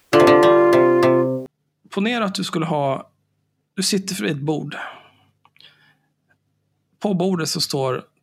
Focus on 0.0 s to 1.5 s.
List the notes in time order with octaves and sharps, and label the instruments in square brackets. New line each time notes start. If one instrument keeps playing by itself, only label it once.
[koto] D3 [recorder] F4
[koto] C3
D3
G3
C3
C3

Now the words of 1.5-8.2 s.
ponera att du skulle ha... Du sitter vid ett bord. På bordet så står